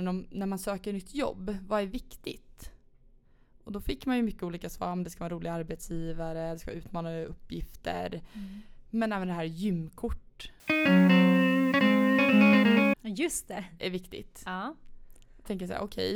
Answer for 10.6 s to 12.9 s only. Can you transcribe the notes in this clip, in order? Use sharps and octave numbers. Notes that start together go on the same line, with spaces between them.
D#4
F#3 C#4
C4
C#4
G#3 C4
C#4
G#3 C4
C#4
C4
A#3
C#4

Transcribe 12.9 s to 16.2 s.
Just det. är viktigt. Ja tänker så här, okej.